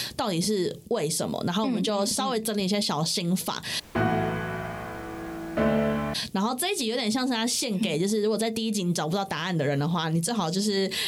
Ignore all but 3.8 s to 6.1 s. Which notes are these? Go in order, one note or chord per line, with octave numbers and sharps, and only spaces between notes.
B1 A2 E3 A3 F#4
D2 D3 A3 D4